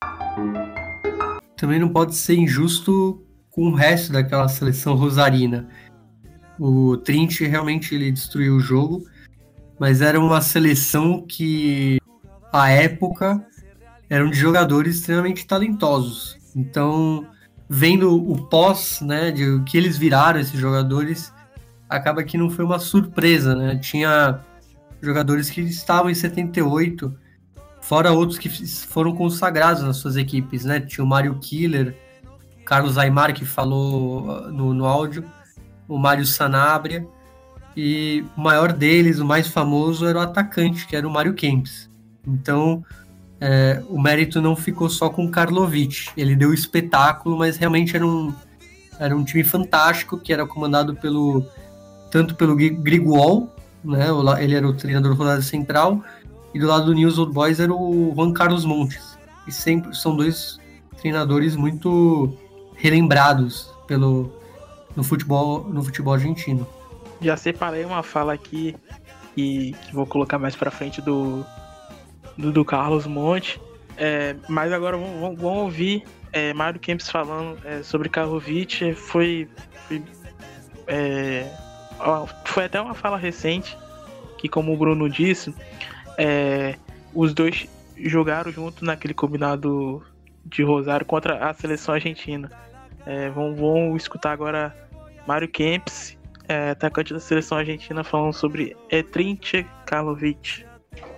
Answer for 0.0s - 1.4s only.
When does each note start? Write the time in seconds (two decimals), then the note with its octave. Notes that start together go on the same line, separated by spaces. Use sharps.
0.02 D6
0.20 G5
0.37 G#2
0.55 E5
0.76 C7
1.04 G#4
1.20 D#6